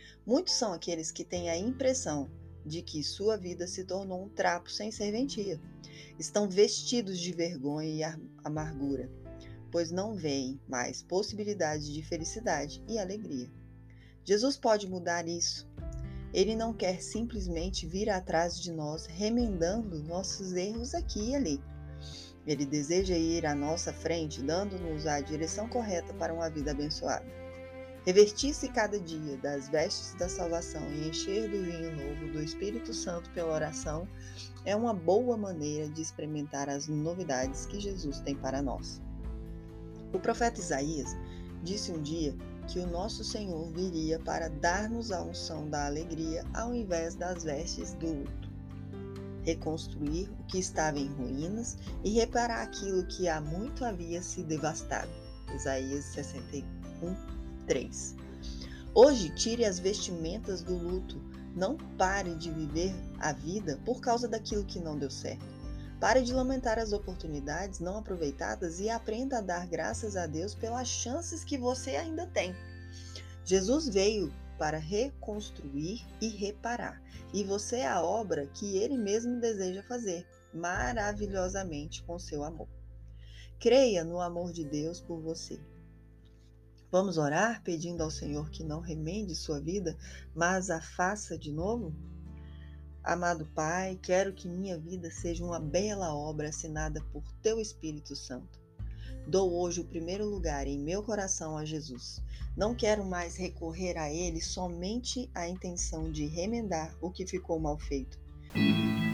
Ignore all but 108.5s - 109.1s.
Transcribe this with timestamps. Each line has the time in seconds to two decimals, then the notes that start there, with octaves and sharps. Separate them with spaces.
108.55 A2 E3 G#3 C#4 E4
108.98 E3